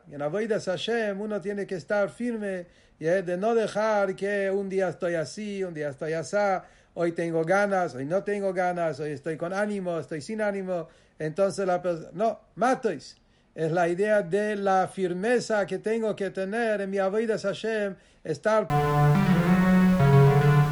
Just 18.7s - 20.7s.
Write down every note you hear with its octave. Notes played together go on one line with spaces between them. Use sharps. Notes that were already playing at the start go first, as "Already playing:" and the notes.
Already playing: D3
G3
F#3
E3
F3
F#3
C#3
C#3
D3
D3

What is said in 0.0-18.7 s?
En Avoidas Hashem uno tiene que estar firme y de no dejar que un día estoy así, un día estoy así, hoy tengo ganas, hoy no tengo ganas, hoy estoy con ánimo, estoy sin ánimo. Entonces la persona, no, matéis. Es la idea de la firmeza que tengo que tener en mi Avoidas Hashem, estar